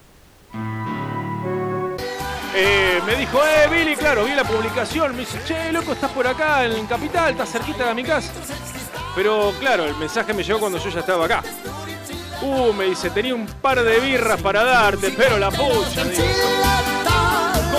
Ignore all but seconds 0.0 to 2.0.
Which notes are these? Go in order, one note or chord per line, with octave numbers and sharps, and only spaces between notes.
A2 B5
A2 D3 F#3
F#4 C#5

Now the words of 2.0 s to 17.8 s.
Eh, me dijo, eh, Billy, claro, vi la publicación, me dice, che, loco, estás por acá en Capital, estás cerquita de mi casa. Pero claro, el mensaje me llegó cuando yo ya estaba acá. Uh, me dice, tenía un par de birras para darte, pero la pucha.